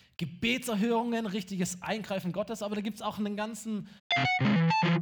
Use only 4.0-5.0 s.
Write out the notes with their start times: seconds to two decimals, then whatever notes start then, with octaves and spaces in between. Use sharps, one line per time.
4.12 C3 F5
4.25 F#5
4.41 C3 G#3
4.55 E3
4.70 A5
4.83 E3 F3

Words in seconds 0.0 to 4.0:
Gebetserhörungen, richtiges Eingreifen Gottes, aber da gibt es auch eine ganze